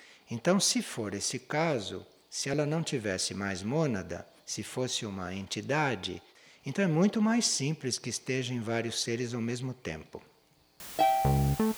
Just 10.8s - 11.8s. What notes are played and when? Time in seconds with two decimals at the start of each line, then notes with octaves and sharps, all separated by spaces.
10.99 E5 G5
11.25 C#2
11.59 A3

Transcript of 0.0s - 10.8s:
Então, se for esse caso, se ela não tivesse mais mônada, se fosse uma entidade, então é muito mais simples que esteja em vários seres ao mesmo tempo.